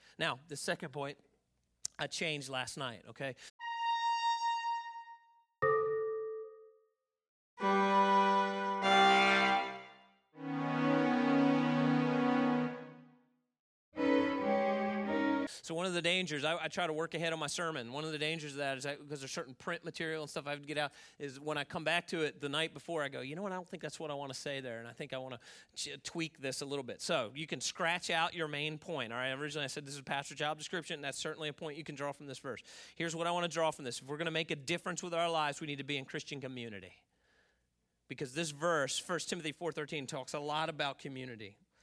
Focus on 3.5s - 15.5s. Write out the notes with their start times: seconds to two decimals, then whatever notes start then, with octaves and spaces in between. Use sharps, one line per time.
3.61 A#5
5.62 A4 C5 D6 D#6 A#6
7.60 G3 B4
8.83 C2 G3 F5
10.32 D#3 B3 C#4
13.96 C#4 D#4 A4 B4
14.37 G#3 G4 C#5
15.05 C#4 D#4 A#4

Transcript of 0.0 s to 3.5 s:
Now, the second point I changed last night, okay?